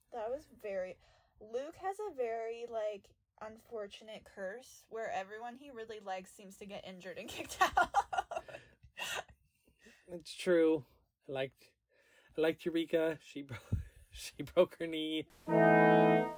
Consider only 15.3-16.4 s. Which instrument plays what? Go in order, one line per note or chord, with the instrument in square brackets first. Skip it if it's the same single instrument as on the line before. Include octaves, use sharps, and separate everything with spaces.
[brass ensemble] E3 A3 B3 D#4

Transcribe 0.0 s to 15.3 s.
That was very. Luke has a very like unfortunate curse where everyone he really likes seems to get injured and kicked out. It's true. I liked, I liked Eureka. She broke, she broke her knee.